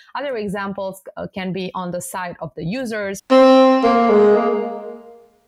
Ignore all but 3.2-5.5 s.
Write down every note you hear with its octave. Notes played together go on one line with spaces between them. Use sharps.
C4
A#3
G#3
A#3